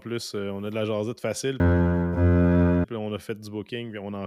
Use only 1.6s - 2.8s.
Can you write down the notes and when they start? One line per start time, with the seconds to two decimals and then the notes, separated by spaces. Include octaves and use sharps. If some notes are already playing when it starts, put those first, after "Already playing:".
Already playing: F2
2.14 F2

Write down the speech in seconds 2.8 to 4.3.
puis on a fait du booking, puis on en